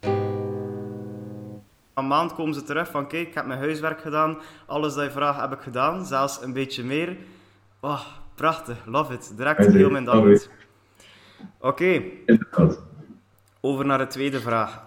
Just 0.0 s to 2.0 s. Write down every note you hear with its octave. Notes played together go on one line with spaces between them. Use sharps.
G#2 B2 G4